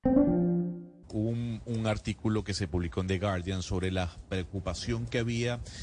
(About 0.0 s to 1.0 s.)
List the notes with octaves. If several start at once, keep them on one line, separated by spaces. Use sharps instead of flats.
C4
D4
F3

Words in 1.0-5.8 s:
Un, un artículo que se publicó en The Guardian sobre la preocupación que había